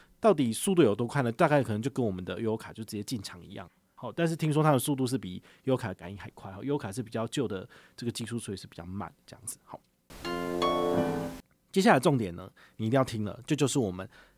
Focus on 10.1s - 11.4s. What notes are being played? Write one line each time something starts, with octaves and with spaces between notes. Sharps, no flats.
F2 F4
D3 D#5 E5 C#6
G#1 E2 D5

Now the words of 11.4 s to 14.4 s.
接下来重点呢，你一定要听了，这就是我们